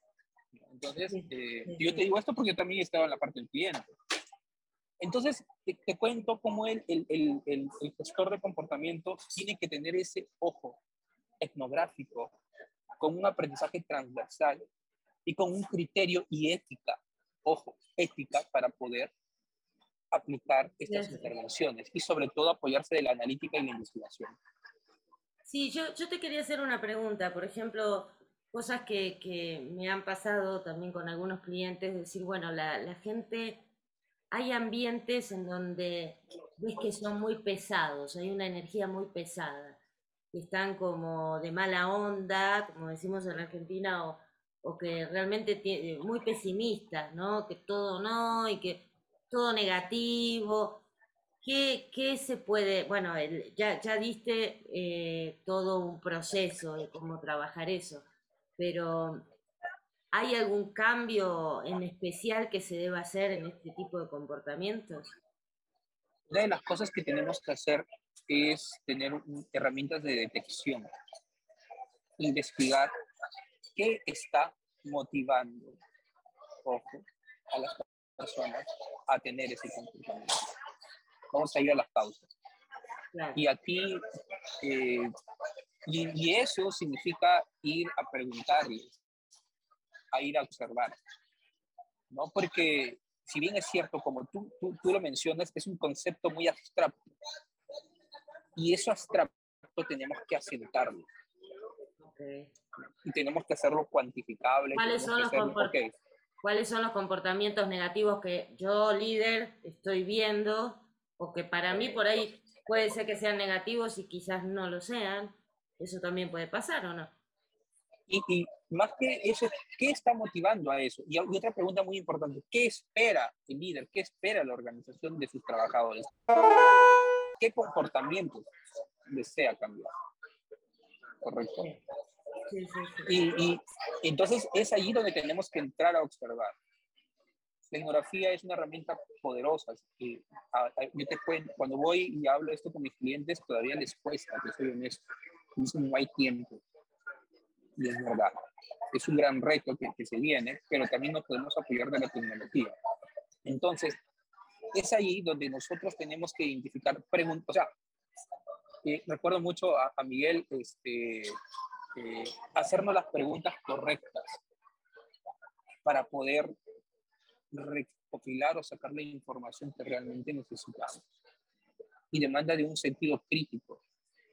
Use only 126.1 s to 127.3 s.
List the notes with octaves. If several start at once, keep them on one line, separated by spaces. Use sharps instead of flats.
A#3
E4
A4
G#4
B4